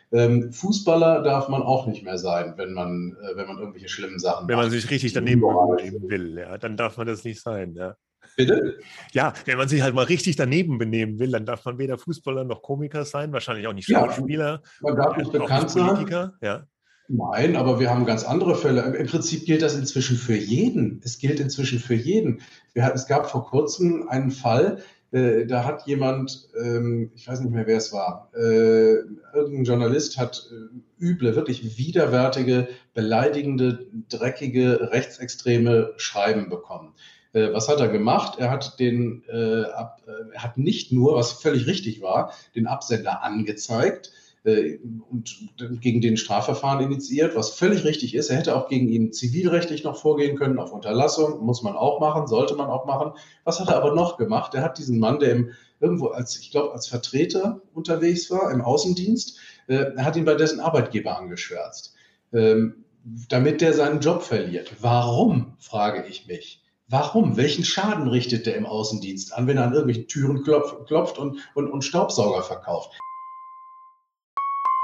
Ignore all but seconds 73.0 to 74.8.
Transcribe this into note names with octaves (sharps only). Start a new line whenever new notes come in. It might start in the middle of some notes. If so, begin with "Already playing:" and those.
Already playing: C6
C#6
C6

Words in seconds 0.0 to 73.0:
Ähm, Fußballer darf man auch nicht mehr sein, wenn man, äh, wenn man irgendwelche schlimmen Sachen Wenn macht. man sich richtig daneben will, ja, dann darf man das nicht sein, ja. Bitte? Ja, wenn man sich halt mal richtig daneben benehmen will, dann darf man weder Fußballer noch Komiker sein, wahrscheinlich auch nicht Schauspieler. Ja, man darf nicht bekannt sein. Ja. Nein, aber wir haben ganz andere Fälle. Im Prinzip gilt das inzwischen für jeden. Es gilt inzwischen für jeden. es gab vor kurzem einen Fall, äh, da hat jemand, ähm, ich weiß nicht mehr, wer es war, äh, irgendein Journalist hat äh, üble, wirklich widerwärtige, beleidigende, dreckige, rechtsextreme Schreiben bekommen. Äh, was hat er gemacht? Er hat den, äh, ab, äh, er hat nicht nur, was völlig richtig war, den Absender angezeigt äh, und gegen den Strafverfahren initiiert, was völlig richtig ist. Er hätte auch gegen ihn zivilrechtlich noch vorgehen können, auf Unterlassung, muss man auch machen, sollte man auch machen. Was hat er aber noch gemacht? Er hat diesen Mann, der im, irgendwo als, ich glaube, als Vertreter unterwegs war, im Außendienst, äh, er hat ihn bei dessen Arbeitgeber angeschwärzt, ähm, damit der seinen Job verliert. Warum, frage ich mich. Warum? Welchen Schaden richtet der im Außendienst an, wenn er an irgendwelchen Türen klopft, klopft und, und, und Staubsauger verkauft?